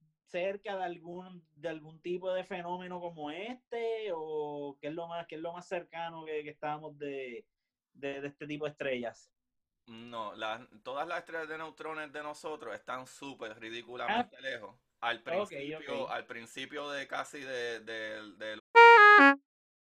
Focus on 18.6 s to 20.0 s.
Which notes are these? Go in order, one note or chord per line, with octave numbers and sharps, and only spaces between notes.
A#4
G#4
C#4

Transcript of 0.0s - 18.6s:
cerca de algún, de algún tipo de fenómeno como este? ¿O qué es lo más, qué es lo más cercano que, que estábamos de, de, de este tipo de estrellas? No, las, todas las estrellas de neutrones de nosotros están súper ridículamente lejos. Al principio, ok. al principio de casi de- del del